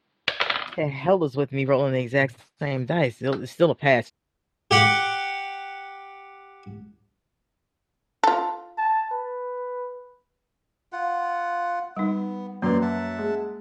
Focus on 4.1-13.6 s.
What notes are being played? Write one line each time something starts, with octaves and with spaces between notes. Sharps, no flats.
G4 F#5 D6
F4 A4
A5
B4
F4 F#5
G3 B3 D#4
F#2 F#3 A#3 B4 D5 C6
E5 F#5 A5
G#3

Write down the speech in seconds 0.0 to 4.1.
The hell is with me rolling the exact same dice? Still, it's still a pass.